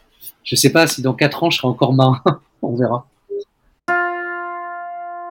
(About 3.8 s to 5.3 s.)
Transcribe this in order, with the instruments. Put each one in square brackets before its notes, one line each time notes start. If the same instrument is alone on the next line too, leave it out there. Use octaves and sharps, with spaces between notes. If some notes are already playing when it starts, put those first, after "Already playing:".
[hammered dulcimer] F4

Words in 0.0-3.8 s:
je sais pas si dans quatre ans je serai encore marin. On verra.